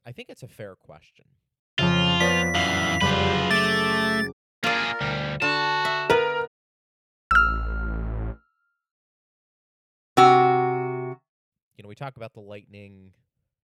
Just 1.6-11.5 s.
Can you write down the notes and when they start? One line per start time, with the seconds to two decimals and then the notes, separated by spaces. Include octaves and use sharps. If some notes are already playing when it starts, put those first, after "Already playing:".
1.79 F2 C#3 F3 F4 E5
2.20 F3 B3 D5 B6
2.55 F#2 E3 F5
3.01 F#1 F2 G3 F4 G4 B4
3.51 A3 D6 A6
4.64 A#3 F4 G#4 A#4 D5
5.01 D2 G3
5.42 D3 F#4 A5
5.85 E5
6.10 B3 A#4 B4
7.31 A1 E6 F6
10.17 C3 F#4